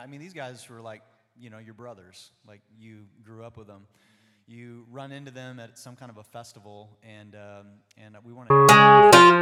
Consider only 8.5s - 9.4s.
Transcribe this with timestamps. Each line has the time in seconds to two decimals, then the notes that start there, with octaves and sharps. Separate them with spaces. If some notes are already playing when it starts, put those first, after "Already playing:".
Already playing: C#3
8.69 G#3
9.13 F3 F4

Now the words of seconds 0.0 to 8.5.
I mean, these guys were like, you know, your brothers. Like, you grew up with them. You run into them at some kind of a festival, and, um, and we want